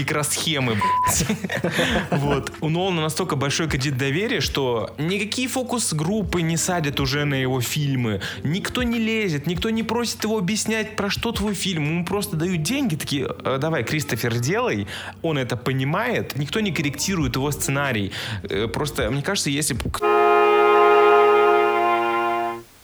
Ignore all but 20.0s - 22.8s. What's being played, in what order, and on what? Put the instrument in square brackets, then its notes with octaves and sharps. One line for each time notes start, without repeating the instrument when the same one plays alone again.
[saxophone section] A#2 F4 [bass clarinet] G#4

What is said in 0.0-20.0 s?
микросхемы, блядь. Вот. У Нолана настолько большой кредит доверия, что никакие фокус-группы не садят уже на его фильмы. Никто не лезет, никто не просит его объяснять, про что твой фильм. Ему просто дают деньги, такие, «Э, давай, Кристофер, делай. Он это понимает. Никто не корректирует его сценарий. Э, Просто, мне кажется, если бы